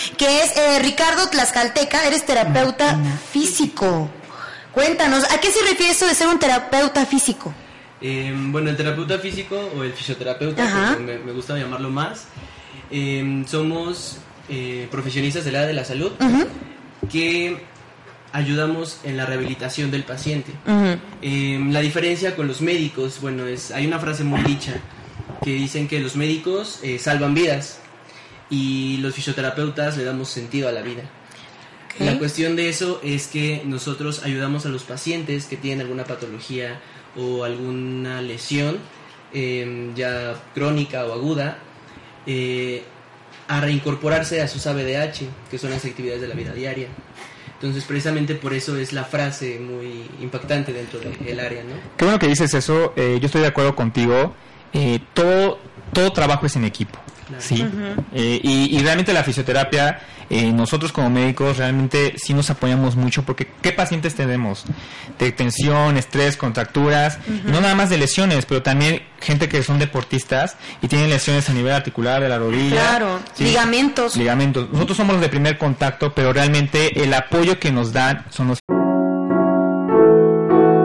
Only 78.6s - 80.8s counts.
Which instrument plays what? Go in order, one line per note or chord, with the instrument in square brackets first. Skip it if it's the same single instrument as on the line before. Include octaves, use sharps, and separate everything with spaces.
[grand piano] F#3 C#4 E4
F#3 C#4 E4
E3 A3 F#4 A4
E3 A3 F#4 A4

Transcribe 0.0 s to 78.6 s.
que es eh, Ricardo Tlaxcalteca, eres terapeuta físico. Cuéntanos, ¿a qué se refiere esto de ser un terapeuta físico? Eh, bueno, el terapeuta físico o el fisioterapeuta, me, me gusta llamarlo más, eh, somos eh, profesionistas del área de la salud que ayudamos en la rehabilitación del paciente. Eh, la diferencia con los médicos, bueno, es hay una frase muy dicha que dicen que los médicos eh, salvan vidas y los fisioterapeutas le damos sentido a la vida. La cuestión de eso es que nosotros ayudamos a los pacientes que tienen alguna patología o alguna lesión, eh, ya crónica o aguda, eh, a reincorporarse a sus ABDH, que son las actividades de la vida diaria. Entonces, precisamente por eso es la frase muy impactante dentro del área, ¿no? Qué bueno que dices eso, eh, yo estoy de acuerdo contigo. Eh, todo, todo trabajo es en equipo. Claro. Sí. Eh, y, y realmente la fisioterapia eh, nosotros como médicos realmente sí nos apoyamos mucho porque ¿qué pacientes tenemos? De tensión, estrés, contracturas, no nada más de lesiones, pero también gente que son deportistas y tienen lesiones a nivel articular de la rodilla. Claro, ligamentos. Ligamentos. Nosotros somos los de primer contacto, pero realmente el apoyo que nos dan son los